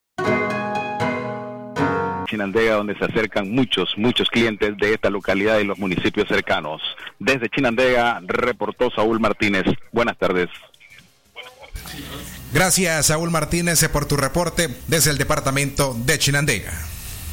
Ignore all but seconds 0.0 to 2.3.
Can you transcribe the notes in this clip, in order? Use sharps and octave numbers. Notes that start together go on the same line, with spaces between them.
F#4
B2 G#3 B3 G#4
G#5
G#5
B2 G#3 B3
F#2 C#3 F#3 B3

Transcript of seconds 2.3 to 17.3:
Chinandega, donde se acercan muchos, muchos clientes de esta localidad y los municipios cercanos. Desde Chinandega, reportó Saúl Martínez. Buenas tardes. Gracias, Saúl Martínez, por tu reporte desde el departamento de Chinandega.